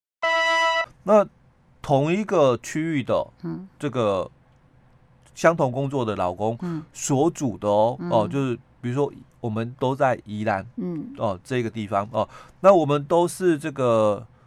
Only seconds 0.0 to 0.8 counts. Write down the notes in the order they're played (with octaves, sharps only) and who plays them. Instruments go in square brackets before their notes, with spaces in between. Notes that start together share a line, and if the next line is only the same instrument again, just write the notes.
[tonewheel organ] E5 [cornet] B5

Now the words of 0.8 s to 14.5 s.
那同一个区域的，这个相同工作的老公所组的哦，哦，就是比如说。我们都在宜兰，嗯，哦，这个地方哦，那我们都是这个